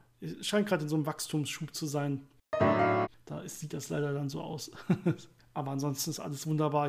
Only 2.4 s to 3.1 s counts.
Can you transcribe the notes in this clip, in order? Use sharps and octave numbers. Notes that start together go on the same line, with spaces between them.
D#5
A2 F#3 A3 D4 E5
F5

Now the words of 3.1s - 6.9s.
Da ist, sieht das leider dann so aus. Aber ansonsten ist alles wunderbar.